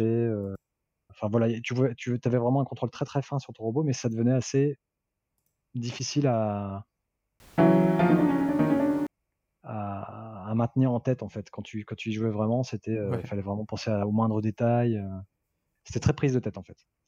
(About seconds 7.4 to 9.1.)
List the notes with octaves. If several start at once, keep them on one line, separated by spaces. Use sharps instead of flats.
C#3 E3 F#3 E4
F3 F4
D#3 D#4
D4
C#4
C#4
D4
D#3 D#4
C#4
D4